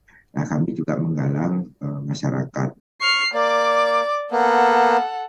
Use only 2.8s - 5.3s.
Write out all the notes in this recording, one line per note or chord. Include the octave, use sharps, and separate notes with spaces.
C#6 F6 C7
A#3 D5 D6
A#3 B3 A4 F#5